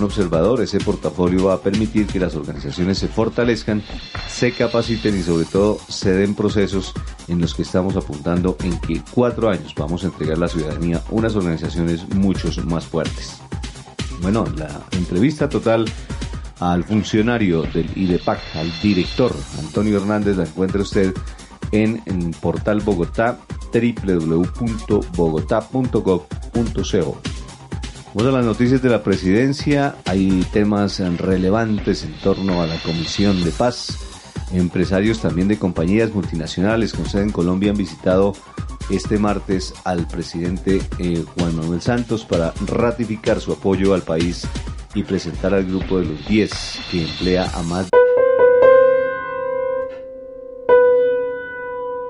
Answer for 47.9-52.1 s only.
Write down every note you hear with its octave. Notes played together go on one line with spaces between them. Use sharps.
B4
C5
B4
C5
B4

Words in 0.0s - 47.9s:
un observador. Ese portafolio va a permitir que las organizaciones se fortalezcan, se capaciten y sobre todo se den procesos en los que estamos apuntando en que cuatro años vamos a entregar a la ciudadanía unas organizaciones mucho más fuertes. Bueno, la entrevista total al funcionario del IDEPAC, al director Antonio Hernández, la encuentra usted en el portal Bogotá www.bogotá.gov.co. Bueno, las noticias de la presidencia, hay temas relevantes en torno a la Comisión de Paz. Empresarios también de compañías multinacionales con sede en Colombia han visitado este martes al presidente eh, Juan Manuel Santos para ratificar su apoyo al país y presentar al grupo de los 10 que emplea a más